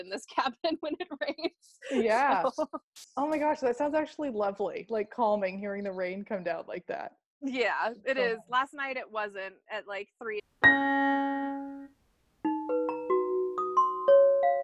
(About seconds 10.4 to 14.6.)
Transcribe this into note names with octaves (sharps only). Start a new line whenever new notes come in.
C#4 A#6
D#4
B4
A#5
F#4
D#6
C6
C#5
F5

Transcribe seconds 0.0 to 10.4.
in this cabin when it rains Yeah. So, oh my gosh that sounds actually lovely like calming hearing the rain come down like that yeah it is last night it wasn't at like three